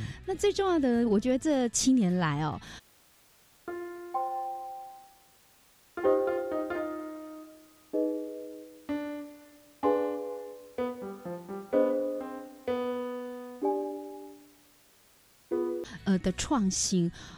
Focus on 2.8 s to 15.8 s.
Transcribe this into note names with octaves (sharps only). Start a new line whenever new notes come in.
F4
C5 G5 C6
F4
D#4 G4 C5 G5
F4
D#4
F4
D#4
D#4 G#4 B4 D#5
D4
D4 G#4 B4 F5 G#5 C6
B3
G3
F3
G3
B3 D4 G#4 C5 D#5
C4
B3
D4 G4 D5 G#5
B3 F4 G#4 B4